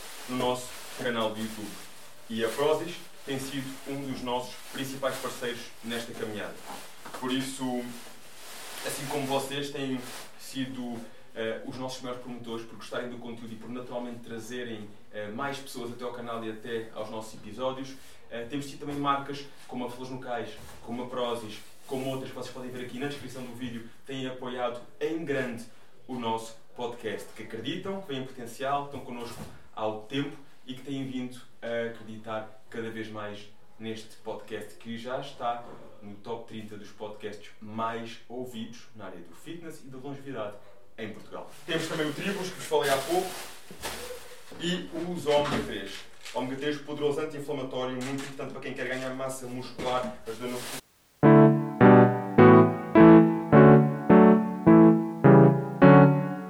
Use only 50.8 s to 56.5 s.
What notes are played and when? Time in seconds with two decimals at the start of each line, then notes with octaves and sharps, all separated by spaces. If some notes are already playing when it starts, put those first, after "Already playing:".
51.23 D3 A3 E4
51.81 B2 G3 D4
52.38 A2 E3 B3 F#4
52.95 E3 A3 E4
53.52 D3 A3 C#4 F#4
54.09 F#3 A3 D4
54.66 E3 A3 E4
55.24 C#3 E3 G3
55.82 D3 F#3 C#4 F#4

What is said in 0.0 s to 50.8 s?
no nosso canal de YouTube. E a Prozis tem sido um dos nossos principais parceiros nesta caminhada. Por isso, assim como vocês têm sido eh, os nossos maiores promotores por gostarem do conteúdo e por naturalmente trazerem eh, mais pessoas até ao canal e até aos nossos episódios, eh, temos tido também marcas como a Flores Locais, como a Prozis, como outras que vocês podem ver aqui na descrição do vídeo, têm apoiado em grande o nosso podcast, que acreditam, veem potencial, estão connosco há algum tempo e que têm vindo a acreditar cada vez mais neste podcast que já está no top 30 dos podcasts mais ouvidos na área do fitness e da longevidade em Portugal. Temos também o Tribus, que vos falei há pouco, e os Ômega 3. Ômega 3, poderoso anti-inflamatório, muito importante para quem quer ganhar massa muscular, ajuda